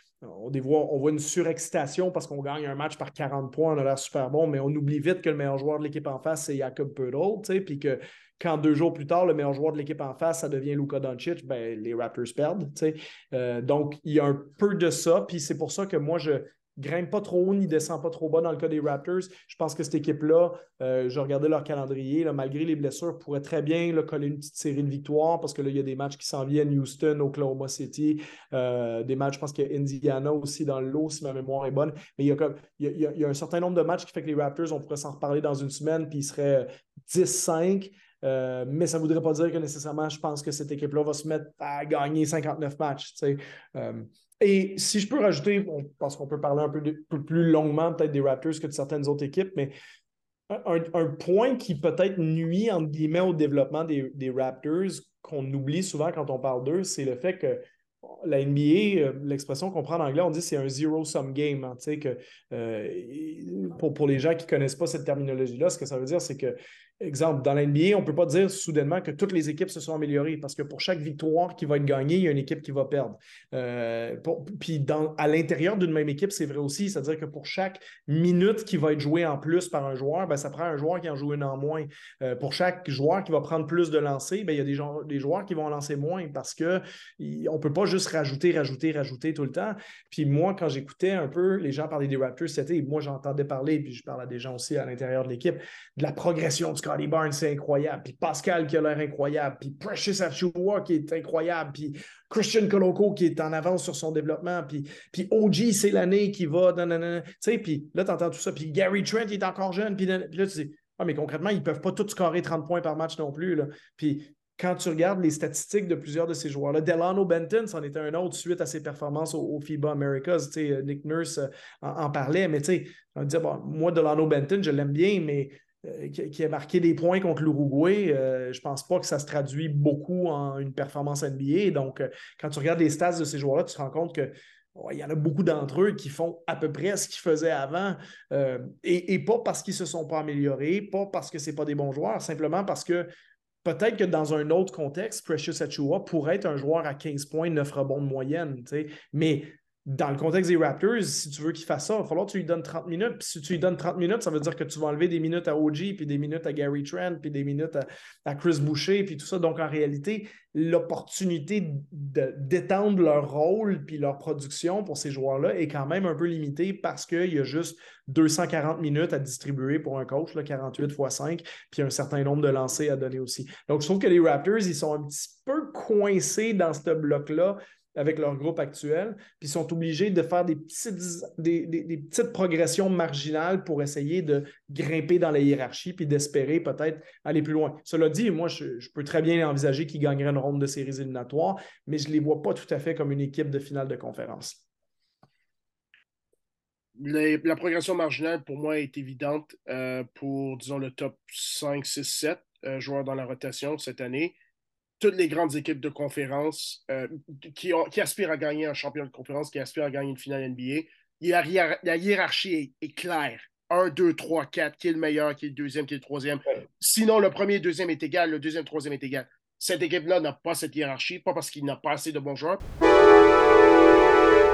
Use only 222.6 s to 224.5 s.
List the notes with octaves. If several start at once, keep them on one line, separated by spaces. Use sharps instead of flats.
E4 F#4 G#4 A4 B4 D5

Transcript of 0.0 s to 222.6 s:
on, voit, une surexcitation parce qu'on gagne un match par 40 points, on a l'air super bon, mais on oublie vite que le meilleur joueur de l'équipe en face, c'est Jacob Pödel, puis que quand deux jours plus tard, le meilleur joueur de l'équipe en face, ça devient Luka Doncic, ben, les Raptors perdent. Euh, donc, il y a un peu de ça, puis c'est pour ça que moi, je, grimpe pas trop haut ni descend pas trop bas dans le cas des Raptors. Je pense que cette équipe-là, euh, je regardais leur calendrier, malgré les blessures, pourrait très bien coller une petite série de victoires parce que là, il y a des matchs qui s'en viennent, Houston, Oklahoma City, euh, des matchs, je pense qu'il y a Indiana aussi dans l'eau, si ma mémoire est bonne. Mais il y, a comme, il, un certain nombre de matchs qui fait que les Raptors, on pourrait s'en reparler dans une semaine, puis ils seraient 10-5. Euh, mais ça ne voudrait pas dire que nécessairement, je pense que cette équipe-là va se mettre à gagner 59 matchs. Et si je peux rajouter, parce qu'on peut parler un peu, plus longuement peut-être des Raptors que de certaines autres équipes, mais un, point qui peut-être nuit, au développement des, des Raptors, qu'on oublie souvent quand on parle d'eux, c'est le fait que la NBA, euh, l'expression qu'on prend en anglais, on dit c'est un zero-sum game. Hein, que, euh, pour, pour les gens qui ne connaissent pas cette terminologie-là, ce que ça veut dire, c'est que Exemple, dans l'NBA, on ne peut pas dire soudainement que toutes les équipes se sont améliorées parce que pour chaque victoire qui va être gagnée, il y a une équipe qui va perdre. Euh, puis à l'intérieur d'une même équipe, c'est vrai aussi, c'est-à-dire que pour chaque minute qui va être jouée en plus par un joueur, ben, ça prend un joueur qui en joue une en moins. Euh, pour chaque joueur qui va prendre plus de lancers, ben, il y a des, gens, des joueurs qui vont en lancer moins parce qu'on ne peut pas juste rajouter, rajouter, rajouter tout le temps. Puis moi, quand j'écoutais un peu les gens parler des Raptors, c'était, moi j'entendais parler, puis je parle à des gens aussi à l'intérieur de l'équipe, de la progression du Scotty Barnes, c'est incroyable. Puis Pascal qui a l'air incroyable. Puis Precious Achua qui est incroyable. Puis Christian Coloco qui est en avance sur son développement. Puis, puis OG, c'est l'année qui va. Tu sais, puis là, tu entends tout ça. Puis Gary Trent, il est encore jeune. Puis là, tu dis, ah, mais concrètement, ils ne peuvent pas tous scorer 30 points par match non plus. Là. Puis quand tu regardes les statistiques de plusieurs de ces joueurs-là, Delano Benton, c'en était un autre suite à ses performances au, FIBA Americas. Nick Nurse euh, en, parlait, mais tu sais, on dire, bon, moi, Delano Benton, je l'aime bien, mais euh, qui, a marqué des points contre l'Uruguay, euh, je ne pense pas que ça se traduit beaucoup en une performance NBA. Donc, euh, quand tu regardes les stats de ces joueurs-là, tu te rends compte que y en a beaucoup d'entre eux qui font à peu près ce qu'ils faisaient avant. Et, pas parce qu'ils ne se sont pas améliorés, pas parce que ce pas des bons joueurs, simplement parce que peut-être que dans un autre contexte, Precious Achua pourrait être un joueur à 15 points, 9 rebonds de moyenne. Mais dans le contexte des Raptors, si tu veux qu'il fasse ça, il va falloir que tu lui donnes 30 minutes. Puis si tu lui donnes 30 minutes, ça veut dire que tu vas enlever des minutes à OG, puis des minutes à Gary Trent, puis des minutes à, Chris Boucher, puis tout ça. Donc, en réalité, l'opportunité d'étendre leur rôle puis leur production pour ces joueurs-là est quand même un peu limitée parce qu'il y a juste 240 minutes à distribuer pour un coach, là, 48 x 5, puis un certain nombre de lancers à donner aussi. Donc, je trouve que les Raptors, ils sont un petit peu coincés dans ce bloc-là avec leur groupe actuel, puis sont obligés de faire des petites, des, petites progressions marginales pour essayer de grimper dans la hiérarchie, puis d'espérer peut-être aller plus loin. Cela dit, moi, je, peux très bien envisager qu'ils gagneraient une ronde de séries éliminatoires, mais je ne les vois pas tout à fait comme une équipe de finale de conférence. la progression marginale, pour moi, est évidente euh, pour, disons, le top 5, 6, 7 joueurs dans la rotation cette année toutes les grandes équipes de conférence euh, qui, aspirent à gagner un champion de conférence, qui aspirent à gagner une finale NBA, la, hiérarchie est, claire. 1, 2, 3, 4, qui est le meilleur, qui est le deuxième, qui est le troisième. Sinon, le premier et le deuxième est égal, le deuxième, troisième est égal. Cette équipe-là n'a pas cette hiérarchie, pas parce qu'il n'a pas assez de bons joueurs,